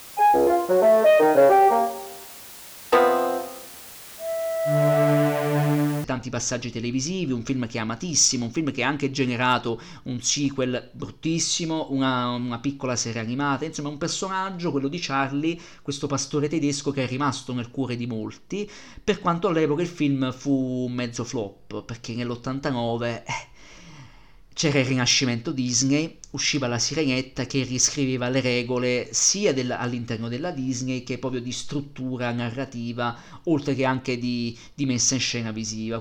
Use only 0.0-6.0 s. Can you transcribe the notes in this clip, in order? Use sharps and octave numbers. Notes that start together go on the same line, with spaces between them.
G#5
C#2
F4
F#3
A3
D#5
D#3
C#3
G4
A#3
C3 F3 B3 C4
E5
D3